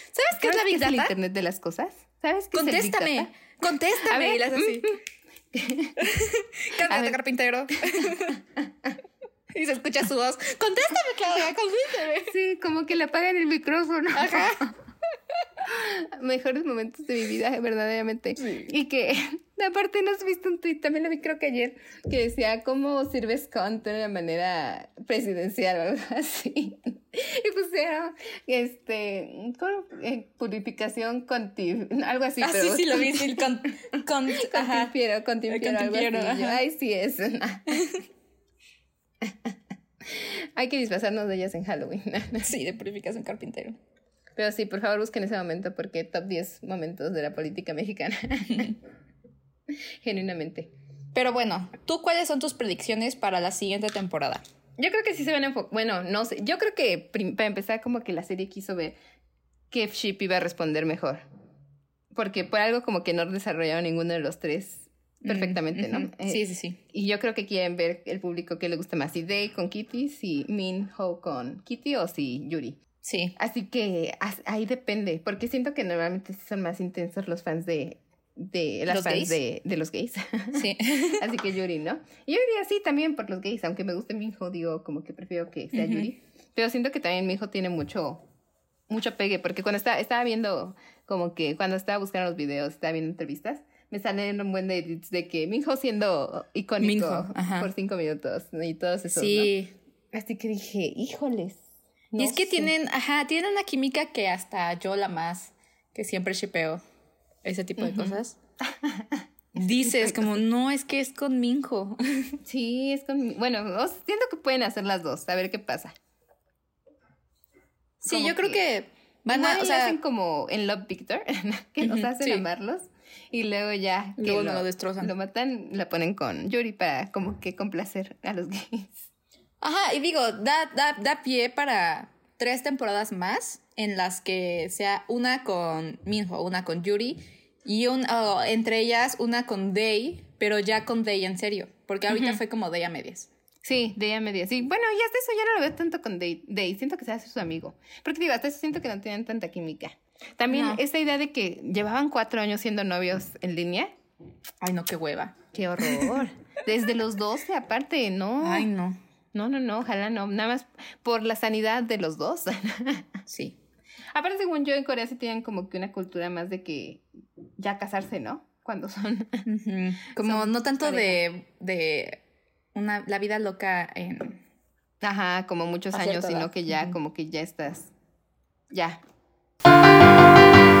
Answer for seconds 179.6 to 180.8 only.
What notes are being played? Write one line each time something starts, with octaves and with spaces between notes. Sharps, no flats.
D3 F4
D3 G4
G2 F4
D3 F4
D3 G4
G2 G4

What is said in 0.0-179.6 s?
¿Sabes qué es ¿Sabes la Big qué es el Data? internet de las cosas? ¿Sabes qué es el Big Contéstame, Data? contéstame. A ver. Y haces así. Ver. carpintero. y se escucha su voz. Contéstame, Claudia, contéstame. Sí, como que le apagan el micrófono. Ajá. Mejores momentos de mi vida, verdaderamente. Y que, aparte, ¿no has visto un tweet? También lo vi creo que ayer, que decía, ¿cómo sirves con de una manera presidencial o algo así? Y pusieron, este, ¿cómo? Eh, purificación algo así. Ah, sí, pero sí, lo vi. Sí, con, con, Con ajá. timpiero, con timpiero, Con algo así. yo. Ay, sí es. Hay que disfrazarnos de ellas en Halloween. Sí, de Purificación Carpintero. Pero sí, por favor busquen ese momento porque top 10 momentos de la política mexicana. Genuinamente. Pero bueno, ¿tú cuáles son tus predicciones para la siguiente temporada? Yo creo que sí se van a enfocar. Bueno, no sé. Yo creo que para empezar, como que la serie quiso ver qué ship iba a responder mejor. Porque por algo como que no desarrollaron ninguno de los tres perfectamente, ¿no? Eh, Sí, sí, sí. Y yo creo que quieren ver el público que le gusta más. Si Day con Kitty, si Min Ho con Kitty o si Yuri. Sí. Así que ahí depende, porque siento que normalmente son más intensos los fans de, de las ¿Los fans gays? de, de los gays. Sí. Así que Yuri, ¿no? Y yo diría sí también por los gays, aunque me guste Minho, digo como que prefiero que sea. Yuri. Pero siento que también Minho tiene mucho, mucho pegue, porque cuando estaba, estaba viendo, como que cuando estaba buscando los videos, estaba viendo entrevistas, me salen un buen de edits de que Minho siendo icónico Minho, por cinco minutos y todos esos, sí. ¿no? Así que dije, híjoles. Y es que sé. tienen, ajá, tienen una química que hasta yo la más, que siempre shipeo ese tipo de cosas. Dices como, no, es que es con Minjo. Sí, es con... Bueno, siento que pueden hacer las dos, a ver qué pasa. Sí, Como yo creo que- van a, o sea, hacen como en Love Victor, que nos hacen sí. amarlos y luego ya que Luego lo destrozan. Lo matan, la ponen con Yuri para como que complacer a los gays. Ajá, y digo, da, da, da pie para tres temporadas más en las que sea una con Minho, una con Yuri y un, oh, entre ellas una con Day, pero ya con Day en serio, porque ahorita fue como Day a medias. Sí, de ella media. Sí, bueno, y hasta eso ya no lo veo tanto con Day. Day. Siento que se hace su amigo. Porque digo, hasta eso siento que no tienen tanta química. También No. esta idea de que llevaban cuatro años siendo novios en línea. Ay, no, qué hueva. Qué horror. Desde los 12 aparte, ¿no? Ay, no. No, no, no, ojalá no. Nada más por la sanidad de los dos. Sí. Aparte, según yo, en Corea sí tienen como que una cultura más de que ya casarse, ¿no? Cuando son. Como Son no tanto de, de una, la vida loca en... Ajá, como muchos años, sino que ya, como que ya estás. Ya.